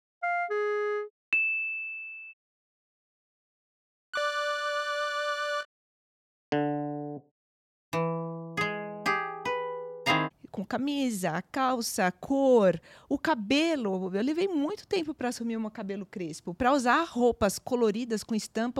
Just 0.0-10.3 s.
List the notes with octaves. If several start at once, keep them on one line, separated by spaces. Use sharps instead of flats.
F5
G#4
E7
D5 D6 F#6
D3
E3
G#3 G#4
G4 G#4
B4
D#3 C4 E4 G#4 F5 A#5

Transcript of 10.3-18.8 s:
Com camisa, calça, cor, o cabelo. Eu levei muito tempo para assumir meu cabelo crespo, para usar roupas coloridas com estampa